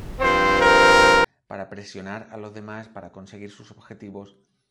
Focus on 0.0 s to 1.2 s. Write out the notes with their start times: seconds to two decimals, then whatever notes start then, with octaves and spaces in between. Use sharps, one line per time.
0.19 G2 F3 C4 C5
0.60 A#4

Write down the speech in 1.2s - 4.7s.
para presionar a los demás, para conseguir sus objetivos.